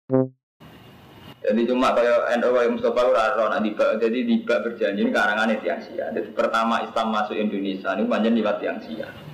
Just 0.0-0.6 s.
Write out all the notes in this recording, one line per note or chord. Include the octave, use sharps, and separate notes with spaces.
C3